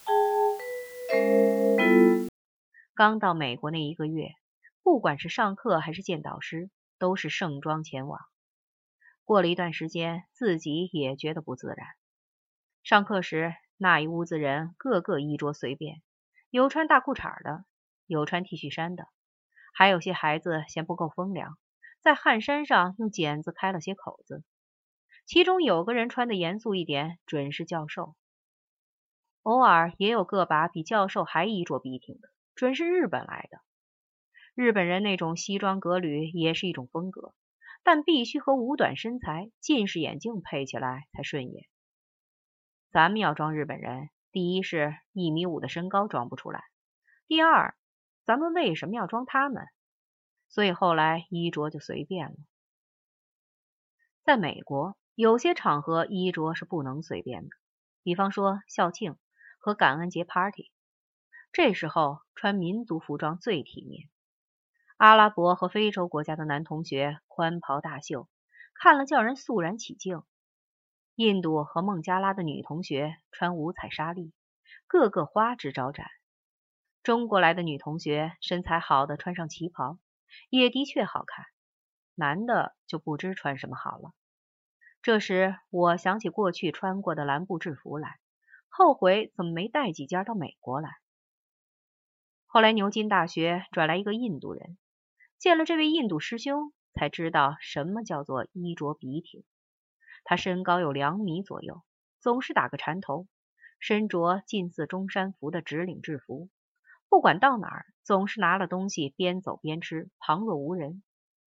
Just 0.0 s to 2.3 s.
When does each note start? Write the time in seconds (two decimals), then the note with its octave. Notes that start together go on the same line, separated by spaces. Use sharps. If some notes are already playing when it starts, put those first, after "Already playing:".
0.07 G#4 G5 A5
0.60 B4
1.09 G#3 C#4 A#4 C5 E5
1.78 G3 B3 E4 F4 A4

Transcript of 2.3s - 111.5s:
刚到美国那一个月，不管是上课还是见导师，都是盛装前往。过了一段时间，自己也觉得不自然。上课时，那一屋子人个个衣着随便，有穿大裤衩的，有穿 T 恤衫的，还有些孩子嫌不够风凉，在汗衫上用剪子开了些口子。其中有个人穿的严肃一点，准是教授。偶尔也有个把比教授还衣着笔挺的，准是日本来的。日本人那种西装革履也是一种风格，但必须和五短身材、近视眼镜配起来才顺眼。咱们要装日本人，第一是一米五的身高装不出来，第二，咱们为什么要装他们？所以后来衣着就随便了。在美国。有些场合衣着是不能随便的，比方说校庆 和感恩节 party，这时候穿民族服装最体面。阿拉伯和非洲国家的男同学宽袍大袖，看了叫人肃然起敬。印度和孟加拉的女同学穿五彩纱丽，个个花枝招展。中国来的女同学身材好的穿上旗袍，也的确好看。男的就不知穿什么好了。这时，我想起过去穿过的蓝布制服来，后悔怎么没带几件到美国来。后来牛津大学转来一个印度人，见了这位印度师兄，才知道什么叫做衣着笔挺。他身高有两米左右，总是打个缠头，身着近似中山服的直领制服，不管到哪儿，总是拿了东西边走边吃，旁若无人。